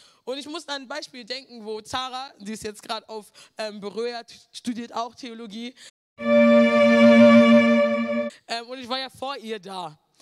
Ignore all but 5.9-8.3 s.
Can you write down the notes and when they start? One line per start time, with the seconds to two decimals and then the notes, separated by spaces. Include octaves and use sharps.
6.20 A#3 D5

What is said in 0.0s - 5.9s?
Und ich muss an ein Beispiel denken, wo Zara, die ist jetzt gerade auf ähm, Beröa, studiert auch Theologie.